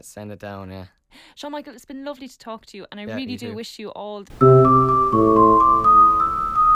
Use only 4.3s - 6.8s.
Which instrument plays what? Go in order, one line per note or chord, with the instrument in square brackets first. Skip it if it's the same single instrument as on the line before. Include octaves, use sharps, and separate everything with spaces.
[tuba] C3 [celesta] E6
[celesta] D6
D6
[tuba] A2 [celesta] C#6
[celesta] C6
D6
D#6
E6
D#6